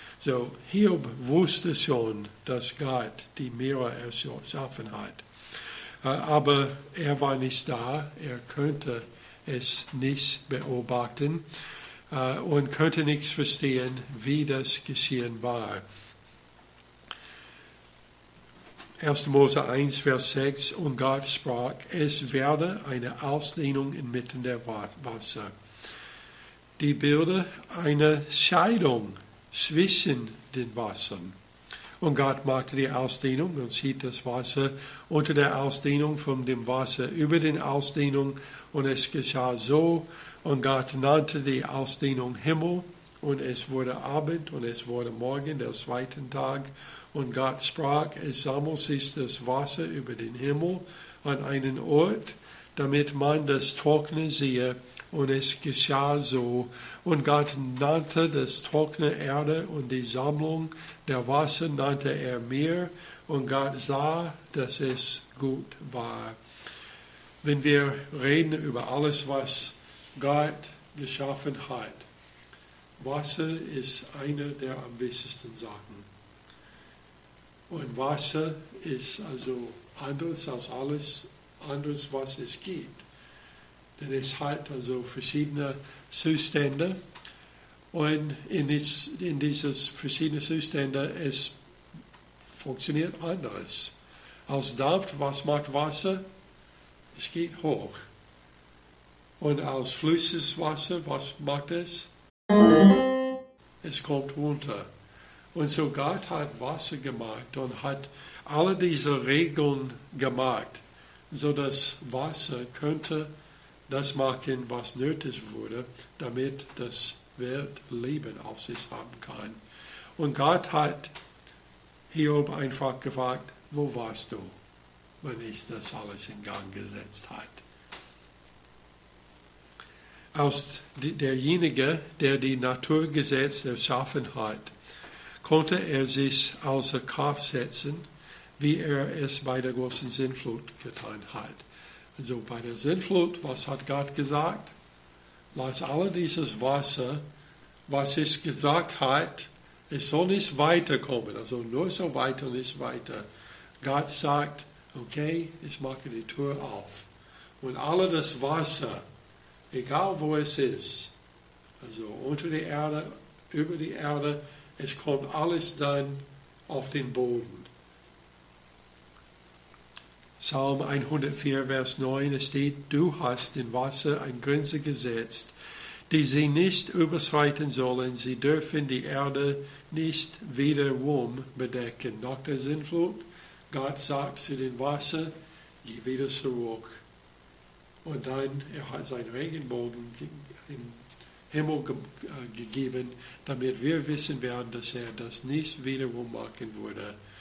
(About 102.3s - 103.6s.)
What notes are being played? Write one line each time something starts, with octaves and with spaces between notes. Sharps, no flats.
G#3
A2
D#3
G3
C4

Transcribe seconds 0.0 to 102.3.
So, Hiob wusste schon, dass Gott die Meere erschaffen hat. Äh, aber er war nicht da, er könnte es nicht beobachten und könnte nichts verstehen, wie das geschehen war. 1. Mose 1, Vers 6, und Gott sprach, es werde eine Ausdehnung inmitten der Wasser. Die Bilder einer Scheidung zwischen den Wassern. Und Gott machte die Ausdehnung und zieht das Wasser unter der Ausdehnung von dem Wasser über den Ausdehnung. Und es geschah so. Und Gott nannte die Ausdehnung Himmel. Und es wurde Abend und es wurde Morgen, der zweite Tag. Und Gott sprach, es sammelt sich das Wasser über den Himmel an einen Ort, damit man das Trockene sehe und es geschah so. Und Gott nannte das trockene Erde und die Sammlung der Wasser nannte er Meer. Und Gott sah, dass es gut war. Wenn wir reden über alles, was Gott geschaffen hat, Wasser ist eine der am wichtigsten Sachen. Und Wasser ist also anders als alles anderes, was es gibt. Denn es hat also verschiedene Zustände. Und in, dies, in dieses verschiedene Zustände, es funktioniert anders. Als Dampf, was macht Wasser? Es geht hoch. Und als flüssiges Wasser, was macht es?